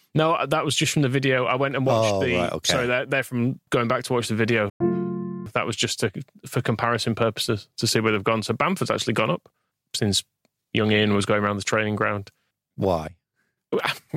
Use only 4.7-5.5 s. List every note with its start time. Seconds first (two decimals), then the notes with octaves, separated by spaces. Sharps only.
4.80 C#3 F#3 A3 F4